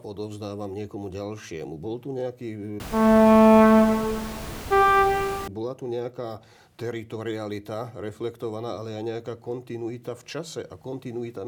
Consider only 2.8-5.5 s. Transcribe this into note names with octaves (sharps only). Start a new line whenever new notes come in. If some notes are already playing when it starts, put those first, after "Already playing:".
A3
G4